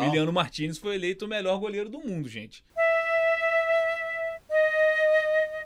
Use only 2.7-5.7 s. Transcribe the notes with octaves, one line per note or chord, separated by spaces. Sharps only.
E5
D#5